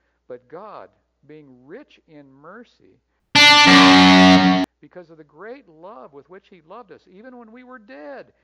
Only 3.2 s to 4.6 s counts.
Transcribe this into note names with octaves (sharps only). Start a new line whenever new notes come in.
D4
F#2